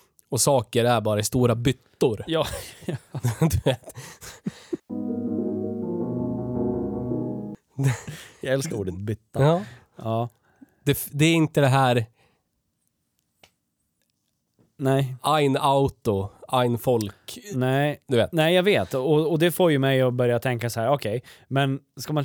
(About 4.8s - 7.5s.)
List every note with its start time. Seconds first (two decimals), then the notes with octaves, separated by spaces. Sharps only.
4.89 G#2 B3
5.08 A#3
5.26 G#2
5.38 G#4
5.44 G#2 D#4 F#4
5.63 A#3
5.82 F3
6.00 B2 F4 G#4
6.18 C#2
6.38 B2
6.55 C#2 F#4 A#4
6.73 C#2
6.92 B2
7.10 D#3 G#4 B4
7.29 G#3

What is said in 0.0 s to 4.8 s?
Och saker är bara i stora byttor. Ja. du vet.